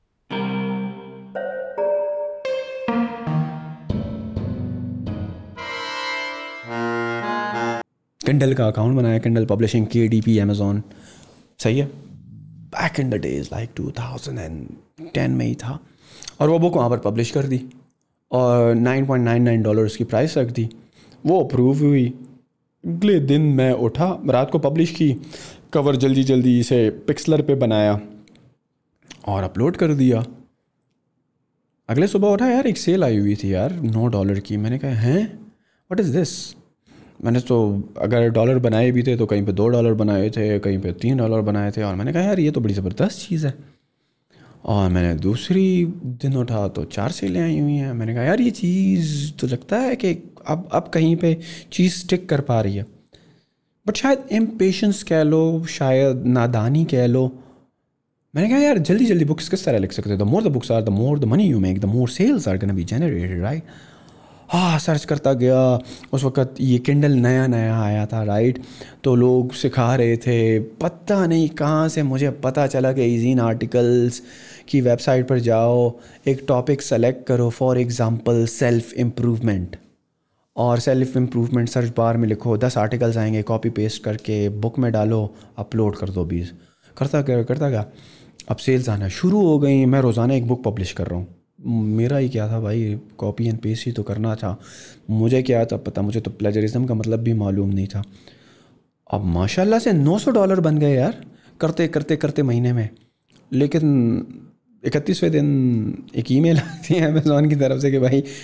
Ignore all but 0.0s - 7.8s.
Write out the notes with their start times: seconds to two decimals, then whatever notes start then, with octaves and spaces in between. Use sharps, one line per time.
0.31 C3 G3 A#4
1.35 C5 C#5 E5
1.78 G#4 D5 A#5
2.45 C5
2.88 A#3
3.27 D#3
3.89 F#2 A3
4.36 G2 B2 F3 F#3
5.06 F2 G#2 C#3 G#3
5.58 D4 E4 A#4 C5 B5 C6
6.66 A#2
7.22 G#3
7.53 A#2